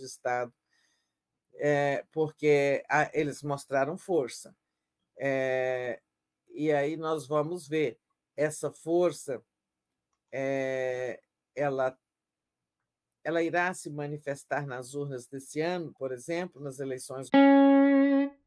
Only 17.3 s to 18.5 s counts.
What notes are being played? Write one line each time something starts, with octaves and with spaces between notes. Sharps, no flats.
C#4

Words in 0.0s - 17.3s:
Estado, é, porque a, eles mostraram força. É, e aí nós vamos ver essa força, é, ela, ela irá se manifestar nas urnas desse ano, por exemplo, nas eleições